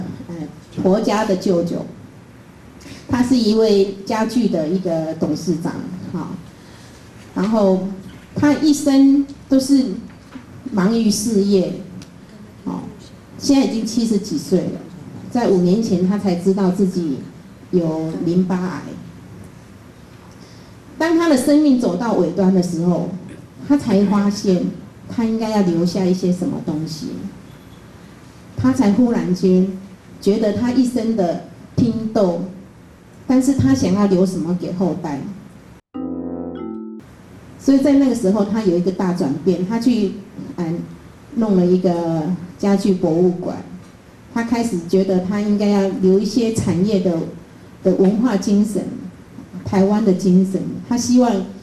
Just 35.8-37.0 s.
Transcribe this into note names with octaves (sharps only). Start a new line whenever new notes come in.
F2 B3 C4 D#4 B4
A3 E4 F#4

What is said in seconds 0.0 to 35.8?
呃婆家的舅舅，他是一位家具的一个董事长，哈。然后他一生都是忙于事业，哦，现在已经七十几岁了，在五年前他才知道自己有淋巴癌。当他的生命走到尾端的时候，他才发现他应该要留下一些什么东西，他才忽然间觉得他一生的拼斗，但是他想要留什么给后代。